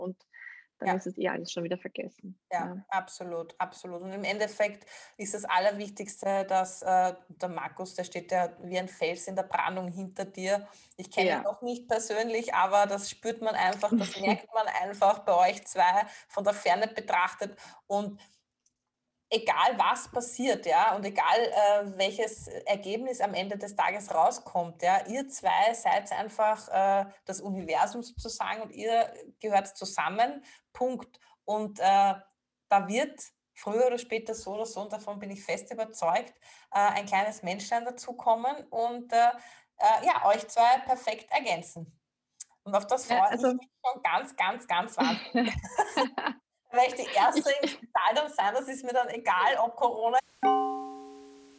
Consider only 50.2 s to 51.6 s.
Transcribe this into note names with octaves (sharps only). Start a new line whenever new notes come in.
C#4 G#4 C6